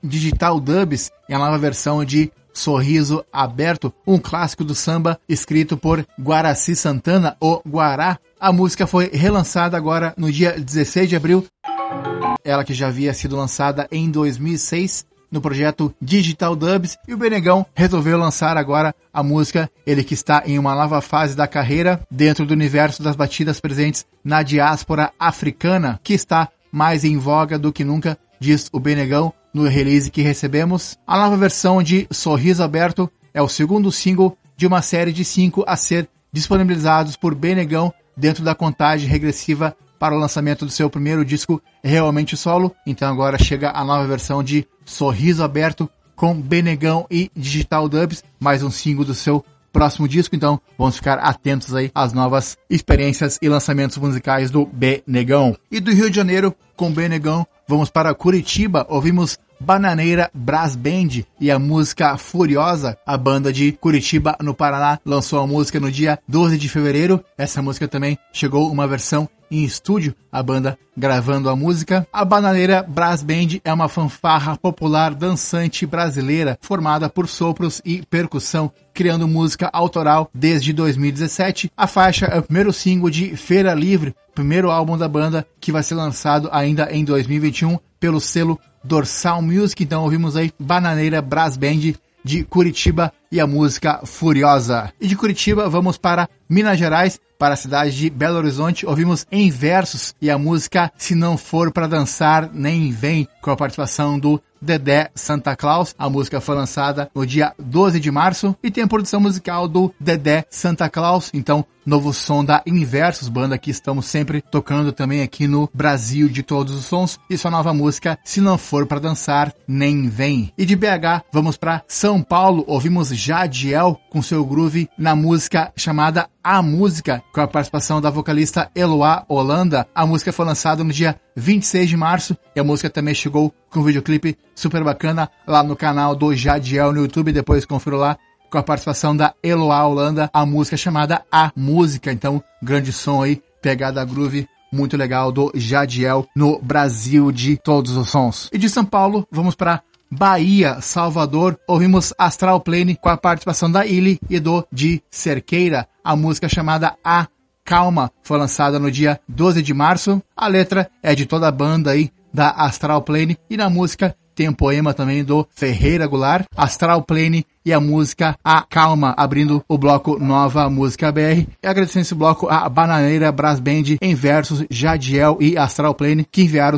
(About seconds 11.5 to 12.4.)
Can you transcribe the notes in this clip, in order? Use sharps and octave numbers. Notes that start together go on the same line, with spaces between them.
E4 G5 G#5
C#5 C#6
A2 C3 F3 C#4
F4 G4 A4 G#5
E2 B3 F#5 C6